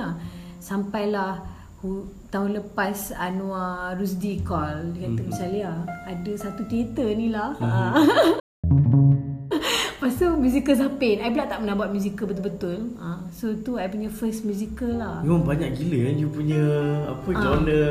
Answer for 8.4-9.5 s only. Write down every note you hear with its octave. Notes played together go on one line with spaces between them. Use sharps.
E2
C#3
D3
A#2
C#3